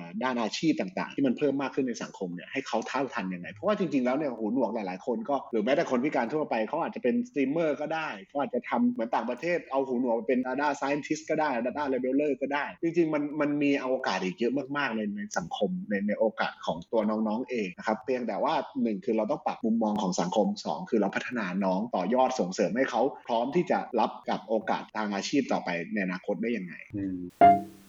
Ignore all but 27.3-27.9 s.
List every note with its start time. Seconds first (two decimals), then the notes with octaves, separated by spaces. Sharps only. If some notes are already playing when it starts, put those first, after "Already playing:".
27.41 F5